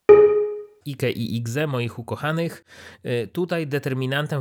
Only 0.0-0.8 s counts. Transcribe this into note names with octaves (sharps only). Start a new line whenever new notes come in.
G#4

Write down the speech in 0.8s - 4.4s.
IKE i IGZE moich ukochanych, y, tutaj determinantem